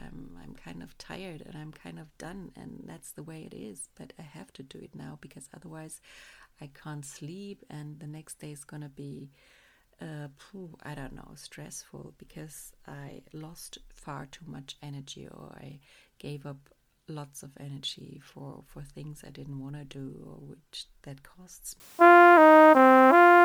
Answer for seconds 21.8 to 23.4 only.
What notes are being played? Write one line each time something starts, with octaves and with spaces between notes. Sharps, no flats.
F4
D#4
C4
F4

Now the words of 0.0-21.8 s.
I'm I'm kind of tired and I'm kind of done, and that's the way it is. But I have to do it now because otherwise, I can't sleep, and the next day is gonna be. Uh, I don't know, stressful because I lost far too much energy or I gave up lots of energy for for things I didn't want to do or which that costs